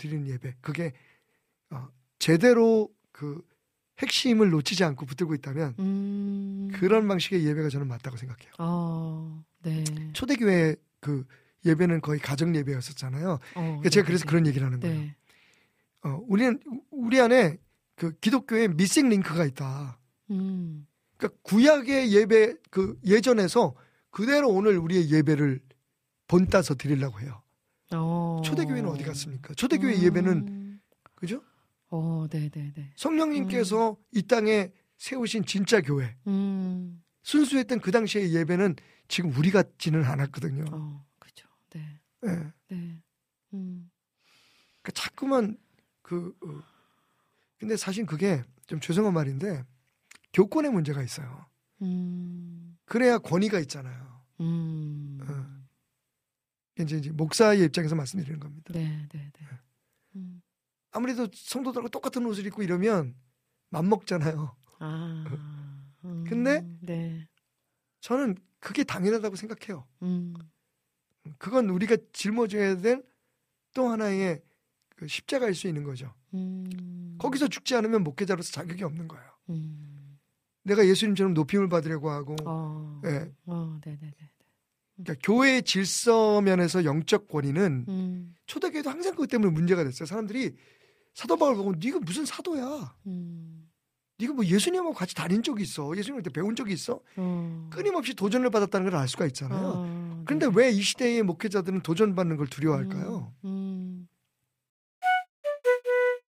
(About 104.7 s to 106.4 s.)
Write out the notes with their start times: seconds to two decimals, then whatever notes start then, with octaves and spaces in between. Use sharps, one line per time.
105.03 F#5
105.45 D5
105.65 B4
105.85 B4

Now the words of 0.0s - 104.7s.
드리는 예배 그게 어, 제대로 그 핵심을 놓치지 않고 붙들고 있다면 음. 그런 방식의 예배가 저는 맞다고 생각해요. 어. 네. 초대교회 그 예배는 거의 가정 예배였었잖아요. 어, 그러니까 제가 네, 그래서 네. 그런 얘기를 하는 거예요. 네. 어, 우리는 우리 안에 그 기독교에 미싱 링크가 있다. 음. 그러니까 구약의 예배 그 예전에서 그대로 오늘 우리의 예배를 본따서 드리려고 해요. 어. 초대교회는 어디 갔습니까? 초대교회 음. 예배는 그죠? 어, 네, 네, 네. 성령님께서 이 땅에 세우신 진짜 교회 음. 순수했던 그 당시의 예배는 지금 우리 같지는 않았거든요. 어, 그죠. 네. 예. 네. 음. 그러니까 자꾸만 그 어, 근데 사실 그게 좀 죄송한 말인데 교권의 문제가 있어요. 음. 그래야 권위가 있잖아요. 음. 어. 이제 이제 목사의 입장에서 말씀드리는 겁니다. 네, 네, 네. 음. 아무래도 성도들하고 똑같은 옷을 입고 이러면 맘먹잖아요. 아. 음. 근데? 네. 저는 그게 당연하다고 생각해요. 음. 그건 우리가 짊어져야 될또 하나의 그 십자가일 수 있는 거죠. 음. 거기서 죽지 않으면 목회자로서 자격이 없는 거예요. 음. 내가 예수님처럼 높임을 받으려고 하고, 어. 예. 어, 네, 네, 네. 그러니까 교회의 질서 면에서 영적 권위는 음. 초대교회도 항상 그것 때문에 문제가 됐어요. 사람들이 사도 바울 보고 네가 무슨 사도야? 음. 네가 뭐 예수님하고 같이 다닌 적이 있어? 예수님한테 배운 적이 있어? 어. 끊임없이 도전을 받았다는 걸알 수가 있잖아요. 어, 그런데 네. 왜이 시대의 목회자들은 도전 받는 걸 두려워할까요? 음.